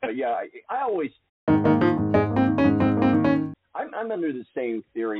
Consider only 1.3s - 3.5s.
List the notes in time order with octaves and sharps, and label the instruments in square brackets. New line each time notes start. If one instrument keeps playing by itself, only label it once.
[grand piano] G#2 [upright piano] D#3
[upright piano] D#3 [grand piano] A#3
[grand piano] D#3 [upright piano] F3
[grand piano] G#2
[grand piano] G#2 [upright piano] G#3
[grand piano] A#3
[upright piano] C4
[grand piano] D#3
[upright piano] C#4
[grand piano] G#2
[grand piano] G#2 [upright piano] C4
[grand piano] A#3 [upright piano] C4
[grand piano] D#3
[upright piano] C#4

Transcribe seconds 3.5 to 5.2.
I'm, I'm under the same theory.